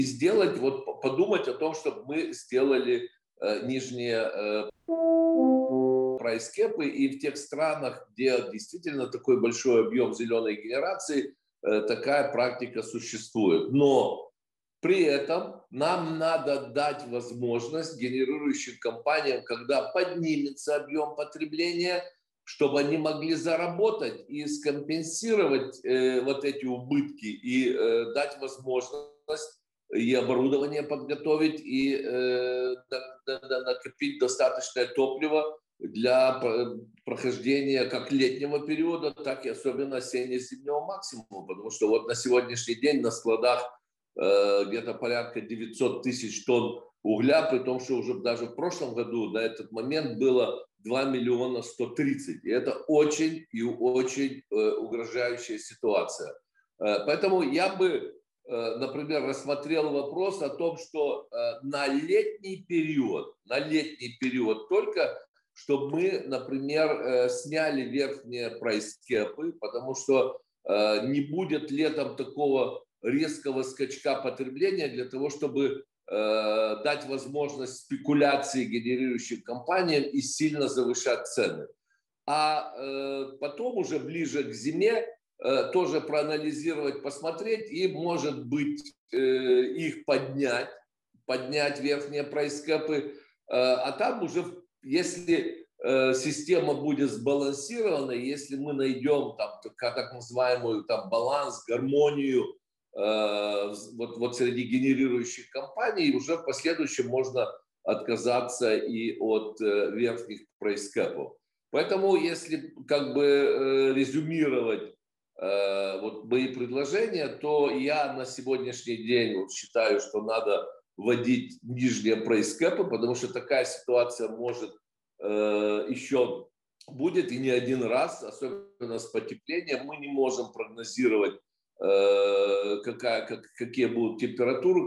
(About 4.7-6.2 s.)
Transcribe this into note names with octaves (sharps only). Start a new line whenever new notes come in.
E4
C4
C3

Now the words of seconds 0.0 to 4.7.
и сделать, вот подумать о том, чтобы мы сделали нижние